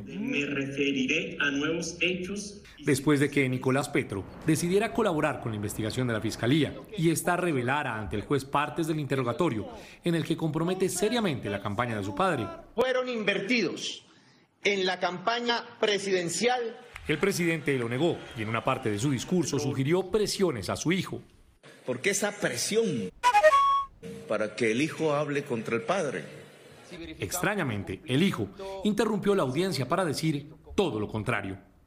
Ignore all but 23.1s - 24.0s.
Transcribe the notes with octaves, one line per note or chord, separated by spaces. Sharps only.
B5
G#5
D#5
C#6